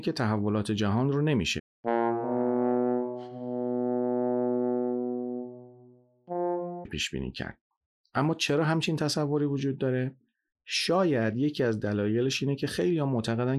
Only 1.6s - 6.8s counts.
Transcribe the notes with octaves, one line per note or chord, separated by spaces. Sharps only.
A#2
B2
B2
F3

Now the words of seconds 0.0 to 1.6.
که تحولات جهان رو نمیشه